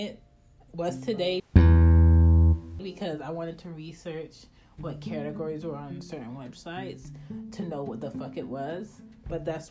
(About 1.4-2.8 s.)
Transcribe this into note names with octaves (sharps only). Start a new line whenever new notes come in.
E2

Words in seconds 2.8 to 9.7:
because I wanted to research what categories were on certain websites to know what the fuck it was, but that's